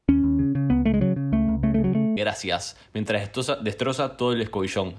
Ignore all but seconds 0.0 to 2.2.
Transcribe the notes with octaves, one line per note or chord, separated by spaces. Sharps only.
D#2 C#4
D#2
C#3
C#3
C#2 B3
C#2 A3
G#3
C#3 F#3
C#3
C#2 A3
C#2
C#3 A3
A3
C#3
F#3
A3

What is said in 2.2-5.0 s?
gracias, mientras destroza, destroza todo el escobillón.